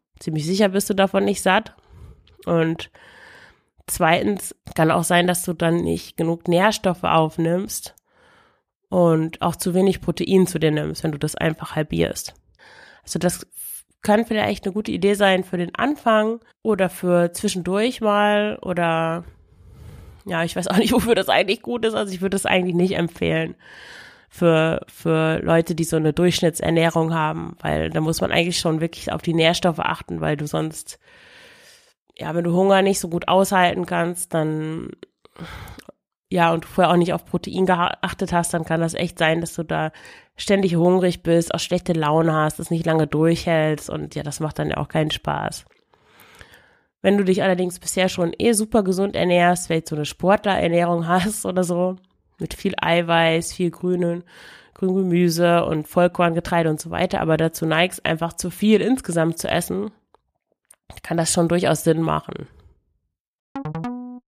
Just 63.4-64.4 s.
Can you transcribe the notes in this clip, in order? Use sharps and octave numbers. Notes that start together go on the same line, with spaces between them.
C#4
D#3
E3
B3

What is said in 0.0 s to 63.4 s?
ziemlich sicher bist du davon nicht satt. Und Zweitens kann auch sein, dass du dann nicht genug Nährstoffe aufnimmst und auch zu wenig Protein zu dir nimmst, wenn du das einfach halbierst. Also das kann vielleicht eine gute Idee sein für den Anfang oder für zwischendurch mal oder ja, ich weiß auch nicht, wofür das eigentlich gut ist. Also ich würde das eigentlich nicht empfehlen für, für Leute, die so eine Durchschnittsernährung haben, weil da muss man eigentlich schon wirklich auf die Nährstoffe achten, weil du sonst ja, wenn du Hunger nicht so gut aushalten kannst, dann ja, und du vorher auch nicht auf Protein geachtet hast, dann kann das echt sein, dass du da ständig hungrig bist, auch schlechte Laune hast, das nicht lange durchhältst und ja, das macht dann ja auch keinen Spaß. Wenn du dich allerdings bisher schon eh super gesund ernährst, vielleicht so eine Sportlerernährung hast oder so, mit viel Eiweiß, viel grünen, grün Gemüse und Vollkorngetreide und so weiter, aber dazu neigst einfach zu viel insgesamt zu essen, kann das schon durchaus Sinn machen.